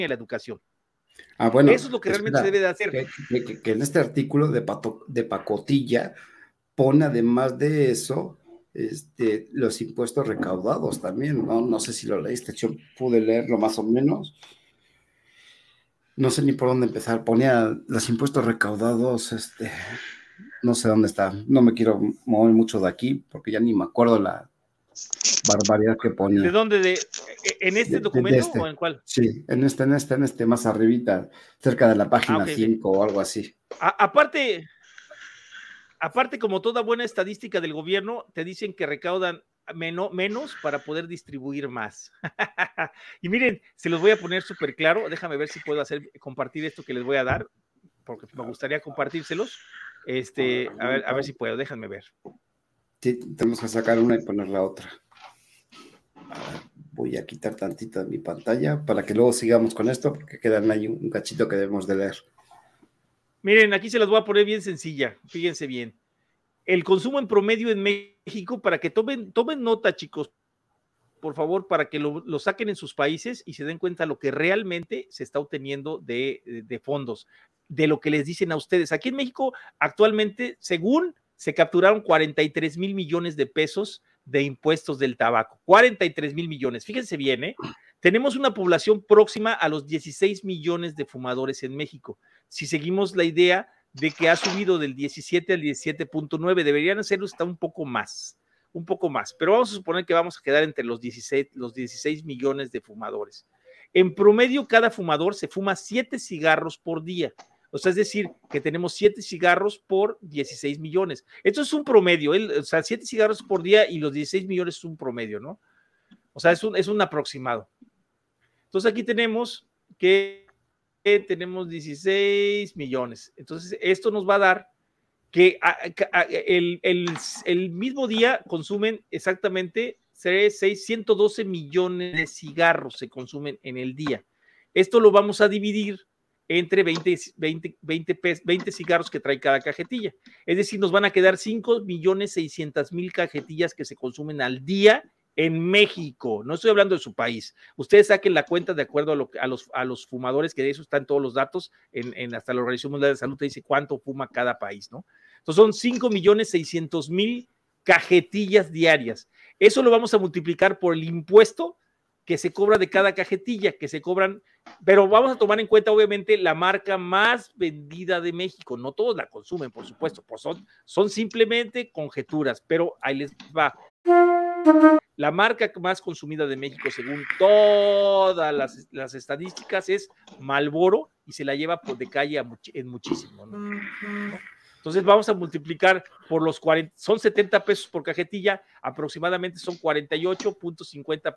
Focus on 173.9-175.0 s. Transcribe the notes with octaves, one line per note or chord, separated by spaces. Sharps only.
F4
D#4
D#4